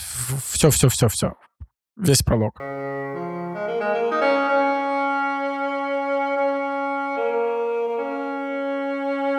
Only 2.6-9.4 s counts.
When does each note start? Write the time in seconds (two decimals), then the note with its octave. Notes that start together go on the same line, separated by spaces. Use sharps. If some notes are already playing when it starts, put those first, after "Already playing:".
Already playing: C#3
3.14 F3
3.54 G#3
3.67 A#3
3.80 G#3
3.94 A#3
4.11 D#4
4.21 C#4
4.49 C#4
6.37 C#4
7.17 A#3
7.87 A#3
7.98 C#4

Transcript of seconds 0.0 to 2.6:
все, все, все, все. Весь пролог.